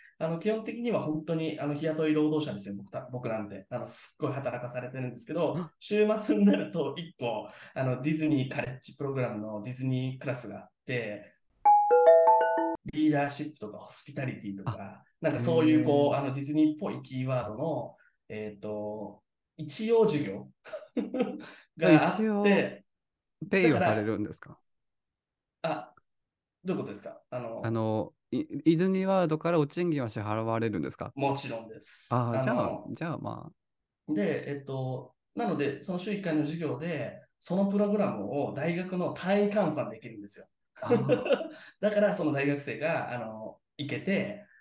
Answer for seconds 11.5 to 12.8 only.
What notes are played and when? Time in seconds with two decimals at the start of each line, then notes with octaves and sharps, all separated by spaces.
11.65 G#5
11.91 B4
12.06 E5
12.27 A5
12.41 C5
12.57 E4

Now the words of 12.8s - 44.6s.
リーダーシップとかホスピタリティとか、なんかそういう、こう、あの、ディズニーっぽいキーワードの、えっと、一応授業があって、ペイをされるんですか？あ、どういうことですか？あの、あの、いディズニーワールドからお賃金は支払われるんですか？もちろんです。ああ、じゃあの、じゃあま で、えっと、なので、その週1回の授業で、そのプログラムを大学の単位換算できるんですよ。あ。あだから、その大学生が、あの、行けて、